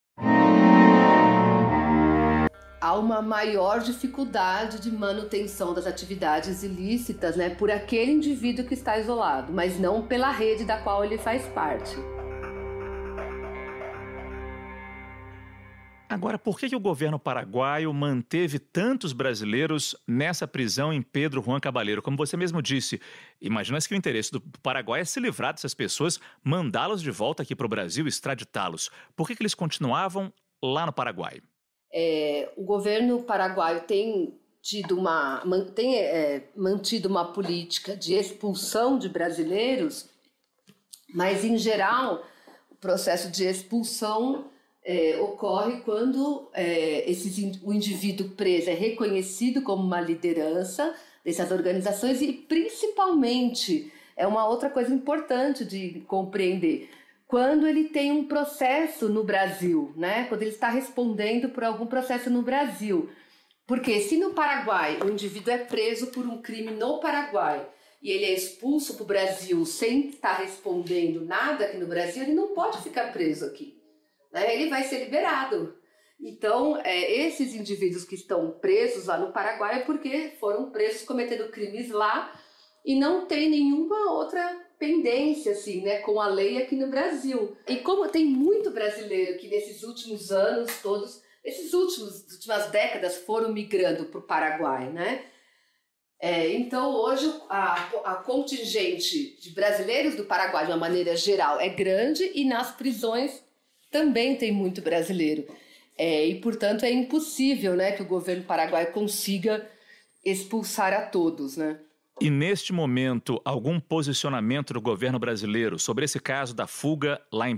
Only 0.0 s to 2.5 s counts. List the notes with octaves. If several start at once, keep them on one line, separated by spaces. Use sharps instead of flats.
A#2 F#3 A3 C4 D#4
D#2 D#3 A#3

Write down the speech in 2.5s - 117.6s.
há uma maior dificuldade de manutenção das atividades ilícitas, né, por aquele indivíduo que está isolado, mas não pela rede da qual ele faz parte. Agora, por que, que o governo paraguaio manteve tantos brasileiros nessa prisão em Pedro Juan Cabaleiro? Como você mesmo disse, imagina-se que o interesse do Paraguai é se livrar dessas pessoas, mandá-los de volta aqui para o Brasil, extraditá-los. Por que, que eles continuavam lá no Paraguai? É, o governo paraguaio tem tido uma tem é, mantido uma política de expulsão de brasileiros, mas em geral o processo de expulsão é, ocorre quando é, o indivíduo preso é reconhecido como uma liderança dessas organizações e, principalmente, é uma outra coisa importante de compreender, quando ele tem um processo no Brasil, né? quando ele está respondendo por algum processo no Brasil. Porque se no Paraguai o indivíduo é preso por um crime no Paraguai e ele é expulso para o Brasil sem estar respondendo nada aqui no Brasil, ele não pode ficar preso aqui né, ele vai ser liberado. Então, é, esses indivíduos que estão presos lá no Paraguai é porque foram presos cometendo crimes lá e não tem nenhuma outra pendência assim, né, com a lei aqui no Brasil. E como tem muito brasileiro que nesses últimos anos todos, esses últimos últimas décadas foram migrando para o Paraguai, né? É, então hoje a, a contingente de brasileiros do Paraguai de uma maneira geral é grande e nas prisões também tem muito brasileiro. É, e, portanto, é impossível né, que o governo paraguaio consiga expulsar a todos. Né? E neste momento, algum posicionamento do governo brasileiro sobre esse caso da fuga lá em